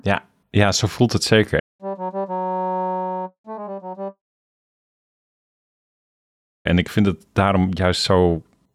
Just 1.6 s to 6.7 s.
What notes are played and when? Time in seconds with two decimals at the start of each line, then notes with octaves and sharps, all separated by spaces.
1.82 G3
1.98 F#3
2.13 G3
2.29 F#3
3.47 A3
3.57 G#3
3.67 G3
3.82 F#3
3.97 G3